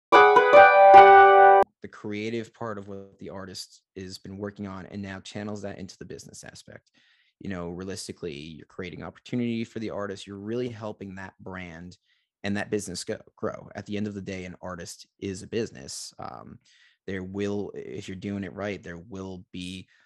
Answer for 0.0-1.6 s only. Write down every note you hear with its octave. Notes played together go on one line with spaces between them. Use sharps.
G#4 F#5 B5 D6
B4
D5 G5
G4 F#5